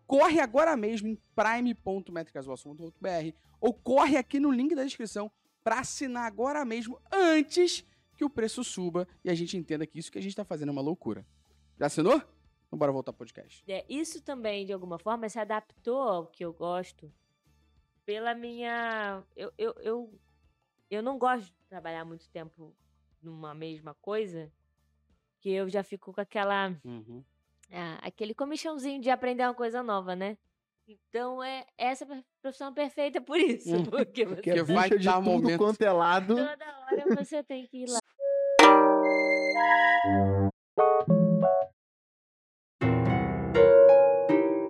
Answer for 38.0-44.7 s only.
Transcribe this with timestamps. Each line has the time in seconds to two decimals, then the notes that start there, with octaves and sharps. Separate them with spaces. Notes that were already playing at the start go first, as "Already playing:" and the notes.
38.20 C#5
38.59 D#3 G3
39.03 C7
39.54 F5 A#5 B5 G#6
40.03 G2
40.78 G#4 A4 D#5 F#5 C#6 D#6
41.08 E3 F3 G#3 C#5
41.43 C#5 E5 F#5
42.81 E2 A#2 C4 F#4
43.05 C2 F#5
43.54 F4 A#4 B4 C#5
43.89 G#5
44.29 D#4 E4 G4